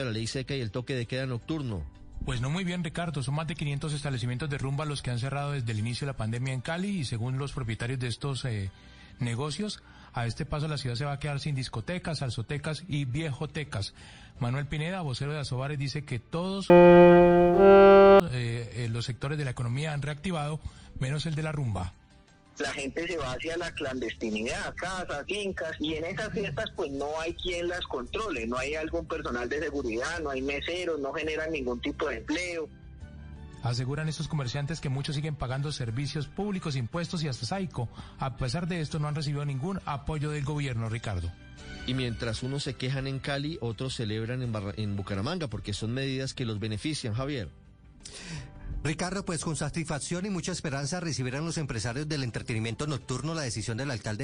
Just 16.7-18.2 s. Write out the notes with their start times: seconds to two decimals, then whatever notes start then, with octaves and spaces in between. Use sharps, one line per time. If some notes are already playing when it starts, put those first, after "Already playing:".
Already playing: F3
17.58 G3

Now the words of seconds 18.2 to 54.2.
eh, eh, los sectores de la economía han reactivado, menos el de la rumba la gente se va hacia la clandestinidad, casas, fincas, y en esas fiestas pues no hay quien las controle, no hay algún personal de seguridad, no hay meseros, no generan ningún tipo de empleo. Aseguran estos comerciantes que muchos siguen pagando servicios públicos, impuestos y hasta SAICO. A pesar de esto, no han recibido ningún apoyo del gobierno, Ricardo. Y mientras unos se quejan en Cali, otros celebran en, en Bucaramanga, porque son medidas que los benefician, Javier. Ricardo, pues con satisfacción y mucha esperanza recibirán los empresarios del entretenimiento nocturno la decisión del alcalde